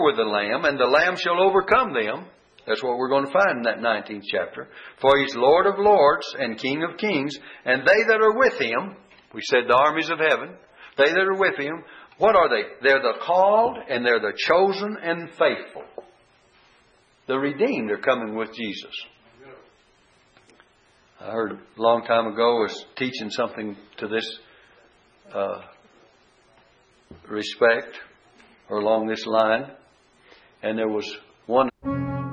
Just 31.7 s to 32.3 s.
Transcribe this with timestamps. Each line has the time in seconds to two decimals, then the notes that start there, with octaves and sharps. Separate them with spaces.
31.85 F2 C3 C#4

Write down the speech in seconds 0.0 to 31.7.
with the Lamb, and the Lamb shall overcome them. That's what we're going to find in that 19th chapter. For he's Lord of lords and King of kings, and they that are with him, we said the armies of heaven, they that are with him, what are they? They're the called and they're the chosen and faithful. The redeemed are coming with Jesus. I heard a long time ago was teaching something to this uh, respect or along this line, and there was one